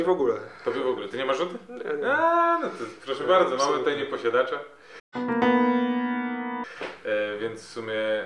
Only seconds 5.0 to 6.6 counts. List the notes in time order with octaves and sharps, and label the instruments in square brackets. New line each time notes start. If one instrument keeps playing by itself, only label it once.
[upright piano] B3
A#3
B3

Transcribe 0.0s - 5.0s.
nie w ogóle. To wy w ogóle, ty nie masz Rzoty? Nie, nie. A, no to proszę Nie, bardzo, mamy absolutnie. tutaj nieposiadacza.